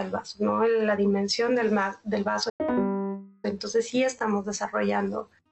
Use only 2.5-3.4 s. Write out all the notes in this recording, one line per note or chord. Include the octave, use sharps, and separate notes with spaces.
D#4
B3
G3